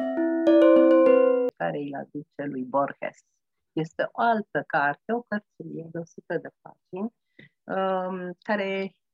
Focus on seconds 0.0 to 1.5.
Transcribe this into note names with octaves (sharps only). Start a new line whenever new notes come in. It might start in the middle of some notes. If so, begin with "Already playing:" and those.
Already playing: C4 E5
E4
E4 D5
C5
C4 C5
C5
C4 B4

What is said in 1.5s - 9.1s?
care îl aduce lui Borges. Este o altă carte, o cărțulie de 100 de pagini, uh, care